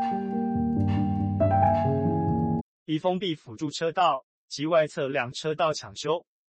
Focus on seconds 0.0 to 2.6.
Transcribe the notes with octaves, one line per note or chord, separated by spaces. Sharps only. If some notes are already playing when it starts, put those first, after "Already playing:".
Already playing: A#3 G5
G3
A#3
D#2
G2
G2
G2
G2 E5
G5
D#2 G#5
C#3
E3
D#2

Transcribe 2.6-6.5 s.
已封闭辅助车道及外侧两车道抢修。